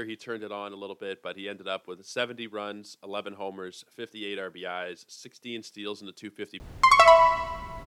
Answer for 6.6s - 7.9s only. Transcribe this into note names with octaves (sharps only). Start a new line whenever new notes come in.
C6
C#6
E5
B5